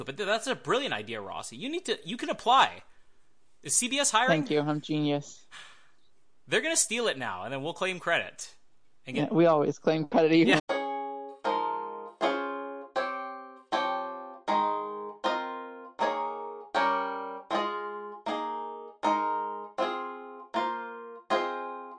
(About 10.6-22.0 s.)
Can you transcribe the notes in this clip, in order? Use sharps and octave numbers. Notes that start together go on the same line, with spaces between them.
C#4 G#4 C#5
F3 G#3 D#4 A#4
C#4 F4 G#4 C5
C4 G4 C#5
F3 C4 G4 C#5
D#3 G#3 D#4 G#4
C4 F4 A#4 D#5
D#3 A#3 D#4 G#4 C#5
G3 C#4 G4 A#4 C#5
G#3 C4 F4 G#4 D#5
A#3 D#4 G#4
G#3 D#4 A#4
C4 F4 G#4
A#3 F4 C5
C4 F4 G#4 C5 D#5